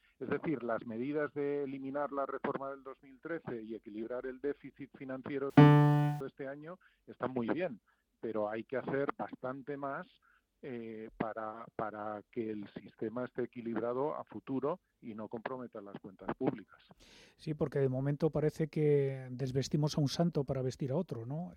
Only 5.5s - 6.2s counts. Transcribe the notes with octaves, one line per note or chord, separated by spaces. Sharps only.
D3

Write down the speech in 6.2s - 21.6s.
de este año están muy bien, pero hay que hacer bastante más eh, para, para que el sistema esté equilibrado a futuro y no comprometa las cuentas públicas. Sí, porque de momento parece que desvestimos a un santo para vestir a otro, ¿no?